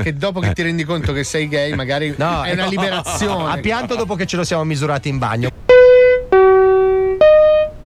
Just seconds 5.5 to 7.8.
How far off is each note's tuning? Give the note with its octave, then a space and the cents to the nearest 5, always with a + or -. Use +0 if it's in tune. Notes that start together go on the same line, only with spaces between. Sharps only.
B4 +20
F#4 +45
D#5 -25